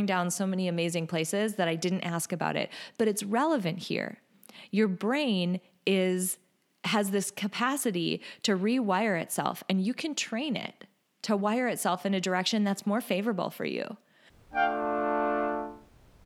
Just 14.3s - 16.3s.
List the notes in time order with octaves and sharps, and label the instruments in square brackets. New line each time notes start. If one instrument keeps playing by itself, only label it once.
[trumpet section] A3 D4 F4 F5 G5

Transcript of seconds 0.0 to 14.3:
down so many amazing places that I didn't ask about it. But it's relevant here. Your brain is has this capacity to rewire itself, and you can train it to wire itself in a direction that's more favorable for you.